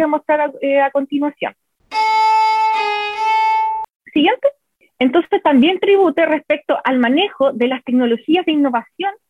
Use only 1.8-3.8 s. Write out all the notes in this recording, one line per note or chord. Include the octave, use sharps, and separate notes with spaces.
A4
G#4
A4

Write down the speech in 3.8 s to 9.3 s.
Siguiente. Entonces también tribute respecto al manejo de las tecnologías de innovación